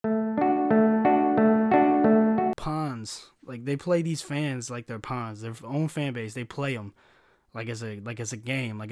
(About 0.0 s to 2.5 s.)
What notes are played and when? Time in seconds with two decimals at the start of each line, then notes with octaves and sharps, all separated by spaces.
0.04 A3
0.38 D4 F#4
0.71 A3
1.05 D4 F#4
1.38 A3
1.71 D4 F#4
2.04 A3
2.38 F#4